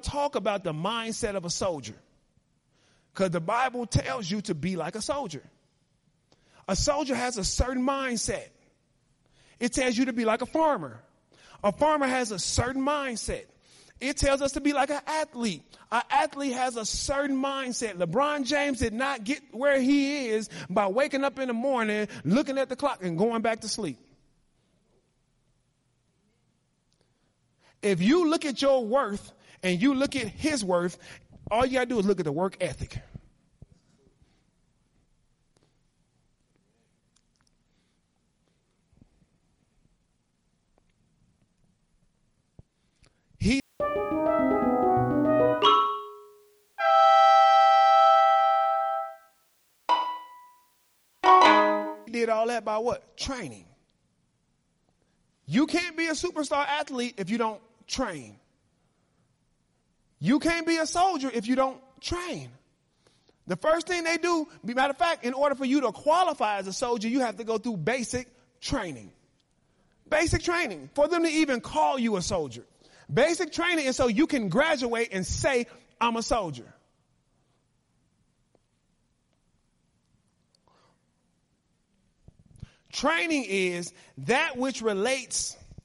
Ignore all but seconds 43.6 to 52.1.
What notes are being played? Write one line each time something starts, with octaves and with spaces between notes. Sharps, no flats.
D5
G#4
D#4
E5
C4
G#4
B3
F#4
B2
D4
D#5
B4
G#4 B5 C#6 E6
E5 G5
B5
F#4 B5 C#6
G#3 D#4 B5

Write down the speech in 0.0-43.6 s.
talk about the mindset of a soldier. Cause the Bible tells you to be like a soldier. A soldier has a certain mindset. It tells you to be like a farmer. A farmer has a certain mindset. It tells us to be like an athlete. An athlete has a certain mindset. LeBron James did not get where he is by waking up in the morning, looking at the clock and going back to sleep. If you look at your worth and you look at his worth, all you gotta do is look at the work ethic. He